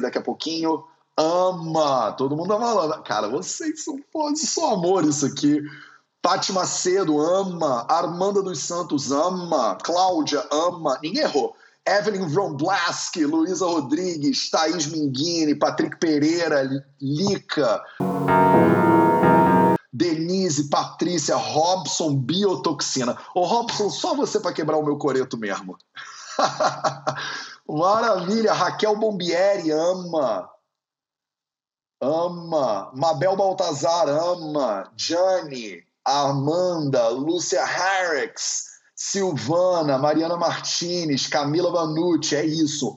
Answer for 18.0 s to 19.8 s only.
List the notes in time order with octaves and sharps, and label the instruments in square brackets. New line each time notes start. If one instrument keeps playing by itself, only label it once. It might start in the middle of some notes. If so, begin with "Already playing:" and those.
Already playing: [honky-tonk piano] G2 D3 F#3 A#3 C#4
[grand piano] F#2
[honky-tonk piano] A#1 A2 F3 G#3 B3
[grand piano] F#2 [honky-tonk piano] C3 E3 G#3 C#4
[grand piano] F#2